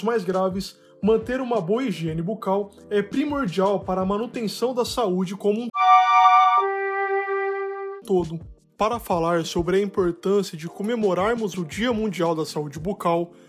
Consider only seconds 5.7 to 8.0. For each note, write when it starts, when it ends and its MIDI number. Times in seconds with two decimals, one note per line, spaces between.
5.76 6.60 78
5.76 6.60 82
5.76 6.60 86
6.60 7.95 67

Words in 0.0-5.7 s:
mais graves, manter uma boa higiene bucal é primordial para a manutenção da saúde como um